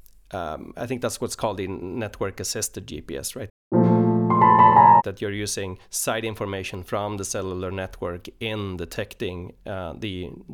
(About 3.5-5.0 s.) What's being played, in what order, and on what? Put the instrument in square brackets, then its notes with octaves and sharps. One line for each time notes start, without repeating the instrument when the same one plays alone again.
[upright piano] A#2 F3 A3
C6
A5 B5
A5 B5
G#5 A#5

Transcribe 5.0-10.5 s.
That you're using side information from the cellular network in detecting uh, the